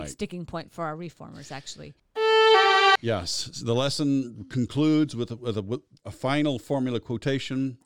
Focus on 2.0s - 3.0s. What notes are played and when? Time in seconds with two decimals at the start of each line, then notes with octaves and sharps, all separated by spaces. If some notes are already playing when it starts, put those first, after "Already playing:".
2.18 A4
2.55 G4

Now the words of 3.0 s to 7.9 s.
Yes. The lesson concludes with, a, with, a, with a final formula quotation.